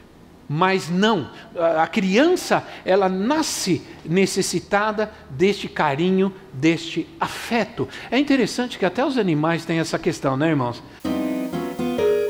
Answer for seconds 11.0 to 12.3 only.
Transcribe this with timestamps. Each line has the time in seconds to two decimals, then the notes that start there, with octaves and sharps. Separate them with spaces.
11.04 F3 G3 B3 C4 D#4 E4
11.53 E3 F#3 B3 C#4 F4
11.79 B3 F4
11.98 G#4 A#4 D5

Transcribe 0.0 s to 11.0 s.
Mas não, a criança, ela nasce necessitada deste carinho, deste afeto. É interessante que até os animais têm essa questão, né, irmãos?